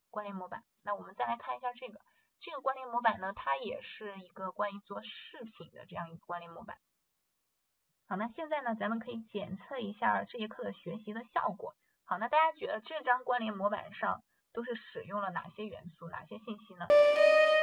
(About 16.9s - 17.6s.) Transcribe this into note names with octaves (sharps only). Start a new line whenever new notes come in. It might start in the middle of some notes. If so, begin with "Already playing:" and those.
Already playing: D5
D#5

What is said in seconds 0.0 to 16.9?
关联模板。那我们再来看一下这个这个关联模板呢，它也是一个关于做视频的这样一个关联模板。好，那现在呢，咱们可以检测一下这节课的学习的效果。好，那大家觉得这张关联模板上都是使用了哪些元素、哪些信息呢？